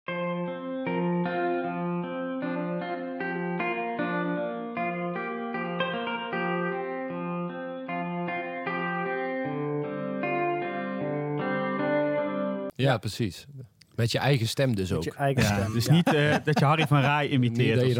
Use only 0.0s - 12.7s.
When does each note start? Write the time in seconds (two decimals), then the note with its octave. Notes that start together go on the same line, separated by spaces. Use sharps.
0.08 F3 C5
0.48 C4
0.87 F3 A#4
1.26 C4 F4
1.64 F3
2.04 C4
2.42 F3 D4
2.81 C4 F4
3.20 F3 G4
3.59 A#3 F4
3.99 F3 D4
4.37 A#3
4.77 F3 F4
5.15 A#3 G4
5.54 F3 G4
5.80 C5
5.94 A#3
6.07 A#4
6.32 F3 G4
6.72 C4
7.10 F3
7.49 C4
7.88 F3 F4
8.28 C4 F4
8.66 F3 G4
9.06 C4
9.45 D3
9.84 G3 C4
10.23 D3 F4
10.62 G3 C4
11.01 D3
11.39 G3 C4
11.79 D3 D4
12.18 G3 C4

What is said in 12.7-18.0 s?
Ja, precies. Met je eigen stem dus met ook. je eigen Ja, stem. dus Ja. niet eh, dat je Harry van Rij imiteert of zo.